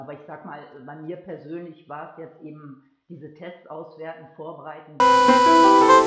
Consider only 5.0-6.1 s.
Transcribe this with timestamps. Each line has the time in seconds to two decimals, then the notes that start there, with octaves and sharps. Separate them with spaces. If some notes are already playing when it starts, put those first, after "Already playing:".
Already playing: C4 B4
5.28 C4
5.46 E4
5.63 G4
5.81 A4
5.88 C5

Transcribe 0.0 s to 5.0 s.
Aber ich sag mal, bei mir persönlich war es jetzt eben diese Tests auswerten, vorbereiten,